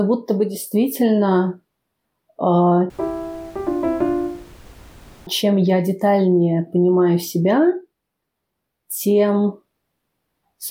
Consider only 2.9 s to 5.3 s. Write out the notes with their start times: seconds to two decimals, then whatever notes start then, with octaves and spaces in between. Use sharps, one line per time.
2.99 E4 G4
3.55 G4
3.66 D4 F4
3.83 C4 E4
4.00 D4 F4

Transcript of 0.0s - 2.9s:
будто бы действительно, а,